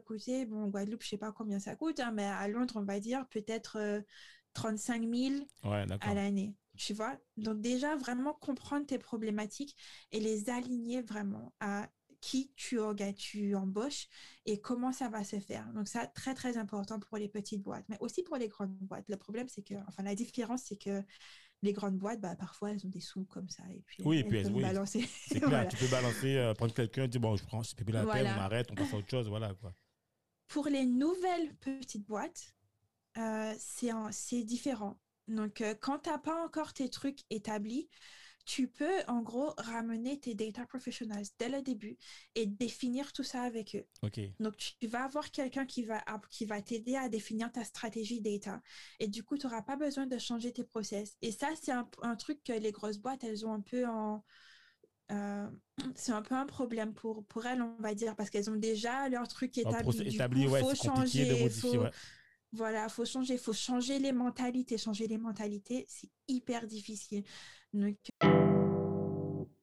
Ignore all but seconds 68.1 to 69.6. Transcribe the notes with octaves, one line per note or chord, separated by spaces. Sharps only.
G1 G2 E3 E5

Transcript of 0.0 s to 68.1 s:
coûter, bon, Guadeloupe, je sais pas combien ça coûte, hein, mais à Londres, on va dire peut-être euh, 35 000 Ouais, d'accord. à l'année. Tu vois? Donc, déjà, vraiment comprendre tes problématiques et les aligner vraiment à qui tu, orga- tu embauches et comment ça va se faire. Donc, ça, très, très important pour les petites boîtes, mais aussi pour les grandes boîtes. Le problème, c'est que, enfin, la différence, c'est que les grandes boîtes, bah, parfois, elles ont des sous comme ça. Et puis, Oui, et puis elles- peuvent oui, balancer. C'est clair, Voilà. tu peux balancer, euh, prendre quelqu'un, dire bon, je prends, c'est plus la peine, Voilà. on arrête, on passe à autre chose, voilà quoi. Pour les nouvelles petites boîtes, euh, c'est différent. Donc, euh, quand tu n'as pas encore tes trucs établis, tu peux en gros ramener tes data professionals dès le début et définir tout ça avec eux. Donc, tu vas avoir quelqu'un qui va, qui va t'aider à définir ta stratégie data. Et du coup, tu n'auras pas besoin de changer tes process. Et ça, c'est un, un truc que les grosses boîtes, elles ont un peu en... euh, c'est un peu un problème pour, pour elles, on va dire, parce qu'elles ont déjà leur truc établi. établi, ouais, faut c'est compliqué de changer, modifier. faut- ouais. Voilà, faut changer, faut changer les mentalités. Changer les mentalités, c'est hyper difficile. Donc,